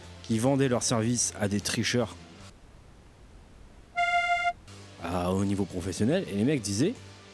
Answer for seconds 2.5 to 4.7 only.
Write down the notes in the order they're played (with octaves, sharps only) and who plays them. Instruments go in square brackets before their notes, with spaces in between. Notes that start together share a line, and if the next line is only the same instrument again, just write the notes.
[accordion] F5